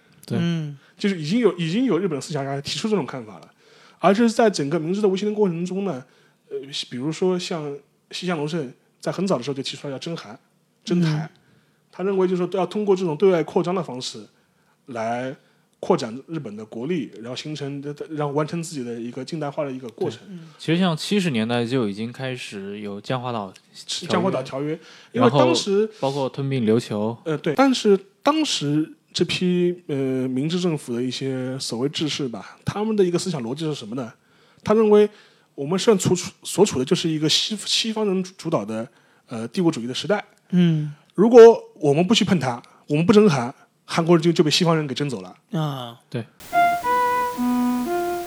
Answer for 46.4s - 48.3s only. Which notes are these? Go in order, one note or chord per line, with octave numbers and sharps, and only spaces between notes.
F5
B4
B3
F4